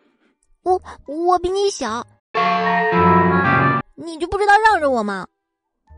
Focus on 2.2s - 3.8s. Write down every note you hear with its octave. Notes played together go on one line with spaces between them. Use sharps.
A4 F5 C#6
A#5
F#2 F3 E4
C#4
A#2 C#3 G4
D5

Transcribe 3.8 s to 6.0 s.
你就不知道让着我吗？